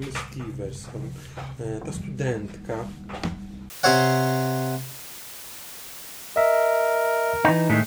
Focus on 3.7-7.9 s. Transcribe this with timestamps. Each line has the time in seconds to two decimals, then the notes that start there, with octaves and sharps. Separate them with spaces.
3.83 C3 C4 C5 C#5 F#5
6.36 A#4 D#5 E5
7.45 E3 D#4
7.70 A2 D#3 G#3 E5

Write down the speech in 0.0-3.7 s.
Stevenson, e, ta studentka.